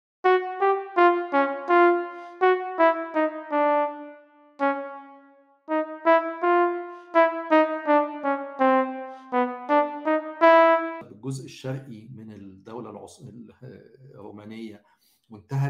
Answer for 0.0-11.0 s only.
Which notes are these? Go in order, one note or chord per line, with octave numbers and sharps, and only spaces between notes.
F#4
G4
F4
C#4
F4
F#4
E4
D#4
D4
C#4
D#4
E4
F4
E4
D#4
D4
C#4
C4
B3
D4
D#4
E4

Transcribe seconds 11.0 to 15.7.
بالجزء الشرقي من الدولة العص... الرومانية وانتهى